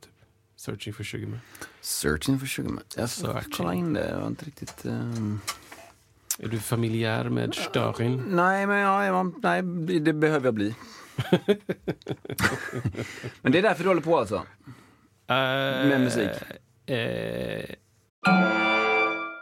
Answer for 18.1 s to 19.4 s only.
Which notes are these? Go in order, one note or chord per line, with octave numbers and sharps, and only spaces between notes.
F2 A2 F#3 E4 F#5 D6 F6 D#7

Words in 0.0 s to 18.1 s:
Typ. Searching for Sugarman. Searching for Sugarman. Jag Searching. kolla in det, jag var inte riktigt... ehm, Är du familjär med Störin? Nej, men ja, nej, det behöver jag bli. men det är därför du håller på alltså? Med musik? Eh,